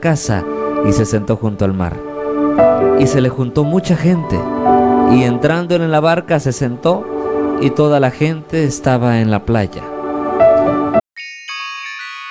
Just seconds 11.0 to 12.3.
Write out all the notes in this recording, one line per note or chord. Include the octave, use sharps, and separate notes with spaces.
A#6 C#7 D#7 F7
C#6 D#6 G#6 C#7 D#7 F#7
C#6 D#7 F7
A6 C#7 D7
F#6 B6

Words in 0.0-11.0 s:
casa y se sentó junto al mar. Y se le juntó mucha gente. Y entrando en la barca se sentó y toda la gente estaba en la playa.